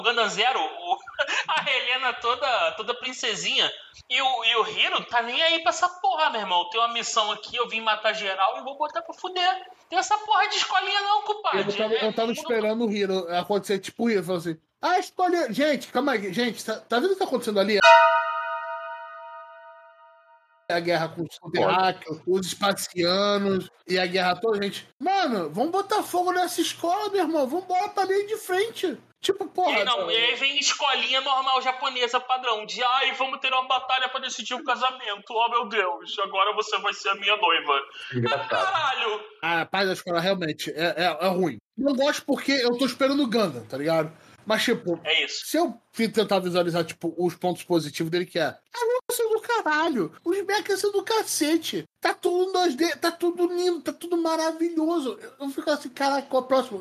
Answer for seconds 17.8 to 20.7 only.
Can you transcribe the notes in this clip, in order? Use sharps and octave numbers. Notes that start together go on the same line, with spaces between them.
E5 A#5 D#6 F6 F#6